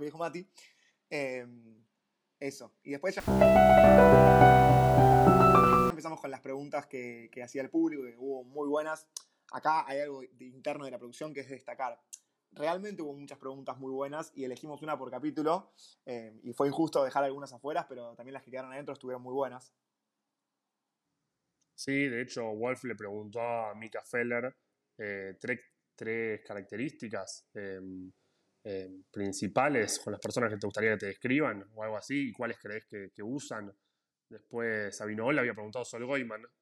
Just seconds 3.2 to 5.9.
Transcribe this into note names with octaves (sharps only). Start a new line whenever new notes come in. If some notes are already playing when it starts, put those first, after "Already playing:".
C2
E5
C2 F#5
F#5
E5
C2 D5
B4
C3 G4
F#5
C3 F#5
C3 F#5
C3 G5
F#5
F#3 E6
E6
B3 D6
E6
D6